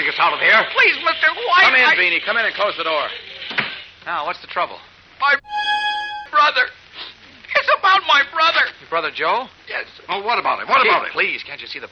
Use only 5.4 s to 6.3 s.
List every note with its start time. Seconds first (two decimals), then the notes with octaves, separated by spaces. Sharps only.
5.51 G#5 G6 G#6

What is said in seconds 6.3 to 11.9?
brother. It's about my brother. Your brother Joe? Yes. Oh, what about him? What about him? Please, can't you see the